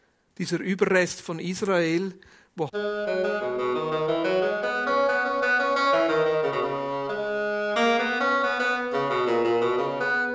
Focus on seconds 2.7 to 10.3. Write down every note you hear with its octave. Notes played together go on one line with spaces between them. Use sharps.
G#3
F#3
G#3
B2
B2
D#3
D#3
E3
F#3
G#3
B3
C#4
B3
C#4
B3
C#4
C#4
E3
D#3
D#3
C#3
B2
C#3
G#3
A#3
B3
C#4
B3
B3
C#3
B2
A#2
A#2
B2
C#3
B3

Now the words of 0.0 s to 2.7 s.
Dieser Überrest von Israel, wo